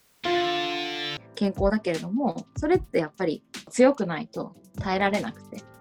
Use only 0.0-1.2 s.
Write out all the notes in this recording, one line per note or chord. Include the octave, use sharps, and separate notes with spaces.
D3 F4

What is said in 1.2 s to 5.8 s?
健康だけれどもそれってやっぱり強くないと耐えられなくて